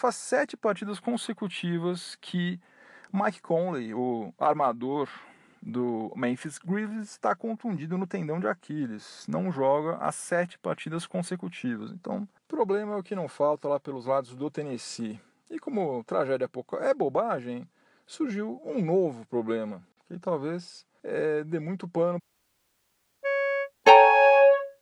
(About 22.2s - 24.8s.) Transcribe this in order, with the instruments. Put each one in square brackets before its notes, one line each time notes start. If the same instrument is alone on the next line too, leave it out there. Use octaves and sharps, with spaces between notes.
[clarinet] C#5
[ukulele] A4 G5 A#5 [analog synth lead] C#5 [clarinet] G#5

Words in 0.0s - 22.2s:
faz sete partidas consecutivas que Mike Conley, o armador do Memphis Grizzlies, está contundido no tendão de Aquiles. Não joga há sete partidas consecutivas. Então, problema é o que não falta lá pelos lados do Tennessee. E como tragédia é bobagem, surgiu um novo problema, que talvez é, dê muito pano